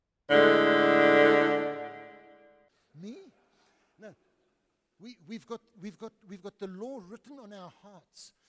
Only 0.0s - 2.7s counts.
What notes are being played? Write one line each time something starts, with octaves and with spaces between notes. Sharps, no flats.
A2 D3 G#3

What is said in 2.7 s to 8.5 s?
Me? No. We, we've, got, we've, got, we've got the law written on our hearts,